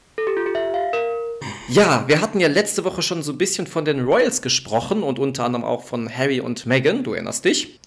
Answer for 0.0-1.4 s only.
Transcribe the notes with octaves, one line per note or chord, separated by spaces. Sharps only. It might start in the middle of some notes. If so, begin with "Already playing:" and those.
A4
G4
F4
G4
E5
F5
A#4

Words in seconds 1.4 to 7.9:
Ja, wir hatten ja letzte Woche schon so ein bisschen von den Royals gesprochen und unter anderem auch von Harry und Meghan, du erinnerst dich.